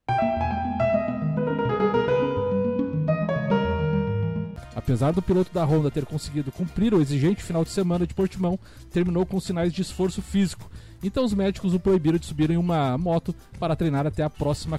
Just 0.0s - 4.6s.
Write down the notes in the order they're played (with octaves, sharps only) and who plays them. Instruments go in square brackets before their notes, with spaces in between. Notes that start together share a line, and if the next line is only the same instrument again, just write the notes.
[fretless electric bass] B2 [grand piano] G5
[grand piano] E5
[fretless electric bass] A#3
[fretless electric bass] E2 [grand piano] G#5
[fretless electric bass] G#3 [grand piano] G5
[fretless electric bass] B3
[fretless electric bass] B2 [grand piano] E5
[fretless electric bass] G#3 [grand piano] D#5
[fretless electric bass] B3
D#3
[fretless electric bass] G#3 [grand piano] B4
[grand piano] A#4
[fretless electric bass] C#4
[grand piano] A#4
[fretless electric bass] B2 [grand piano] G#4
[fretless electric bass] G3 [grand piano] G#4
[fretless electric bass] B3 [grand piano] A#4
[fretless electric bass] C#3 [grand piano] B4
[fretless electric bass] C#4
G2
G3
A#3
C#4
D#3
[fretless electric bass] E3 [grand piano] D#5
[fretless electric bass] G#3
[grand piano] C#5
[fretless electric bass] C#3
[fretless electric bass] G3 [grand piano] A#4
[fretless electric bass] E2
D#3
G3
G#2
E3
G#3